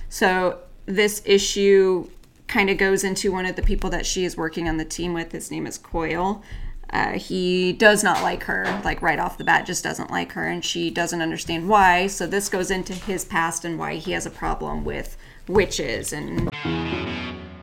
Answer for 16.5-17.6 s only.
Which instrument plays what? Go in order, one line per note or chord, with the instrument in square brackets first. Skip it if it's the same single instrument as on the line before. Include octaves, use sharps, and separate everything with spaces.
[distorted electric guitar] D3
[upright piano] E2 E3 [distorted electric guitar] C#3
[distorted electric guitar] B2
[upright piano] F#2 F#3
[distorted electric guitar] B2